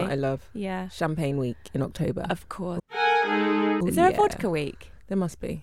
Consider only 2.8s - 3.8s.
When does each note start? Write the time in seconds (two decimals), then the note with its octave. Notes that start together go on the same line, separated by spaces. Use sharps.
2.92 A4 A#4 F#5 G#5
3.25 G#3 D#4 G#4 A4